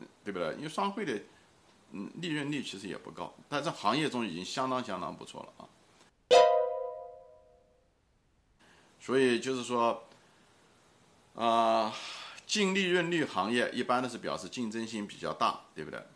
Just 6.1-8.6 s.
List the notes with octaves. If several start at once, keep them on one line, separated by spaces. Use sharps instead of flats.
B4 C5 D#5 F5 B5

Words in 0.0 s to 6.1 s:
对不对？因为双汇的嗯利润率其实也不高，但在行业中已经相当相当不错了啊。